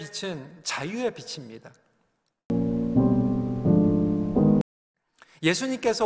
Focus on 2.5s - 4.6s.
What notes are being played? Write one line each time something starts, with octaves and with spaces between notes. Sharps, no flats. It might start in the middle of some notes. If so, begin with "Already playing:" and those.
Already playing: A#2 F3 A#3 C#4
B1 B2 G3 C4
G#2 F3 A3 D4
D#3 G#3 B3